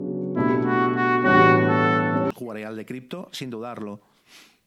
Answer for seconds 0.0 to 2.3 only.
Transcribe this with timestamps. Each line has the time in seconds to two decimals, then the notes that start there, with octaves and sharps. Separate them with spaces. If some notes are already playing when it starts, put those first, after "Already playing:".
Already playing: C#3 F#3 B3 D4 F#4
0.36 B2 A3 D4 E4 G4
0.65 F#4
0.96 F#4
1.24 A2 E3 G3 B3 D4 F#4
1.68 A4
2.13 G3 C#4